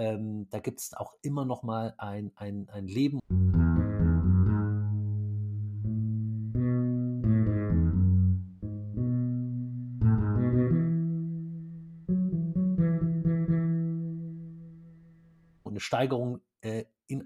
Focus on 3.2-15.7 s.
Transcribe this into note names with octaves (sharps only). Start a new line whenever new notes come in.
F#2
E2
G#2
E2
F#2
G#2
A2
B2
A2
G#2
E2
F#2
G#2
B2
A2
G#2
B2
B2
E3
F#3
E3
F#3
E3
E3
E3
E3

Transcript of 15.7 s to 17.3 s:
und eine Steigerung äh, in